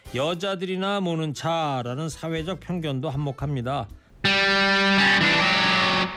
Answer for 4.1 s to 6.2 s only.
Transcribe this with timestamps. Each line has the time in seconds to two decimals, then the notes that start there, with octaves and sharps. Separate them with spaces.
4.25 G3
4.98 G3 C#4
5.21 E3 D4
5.40 F#3 G4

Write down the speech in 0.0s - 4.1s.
여자들이나 모는 차라는 사회적 편견도 한몫합니다.